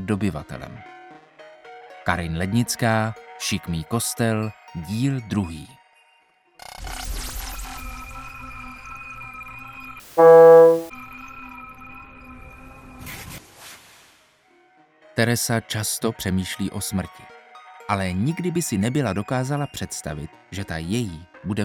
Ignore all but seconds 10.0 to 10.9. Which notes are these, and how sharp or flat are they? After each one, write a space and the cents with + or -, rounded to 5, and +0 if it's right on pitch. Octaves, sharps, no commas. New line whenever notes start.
E3 +0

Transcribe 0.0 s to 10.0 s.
dobyvatelem? Karin Lednická, Šikmý kostel, díl druhý.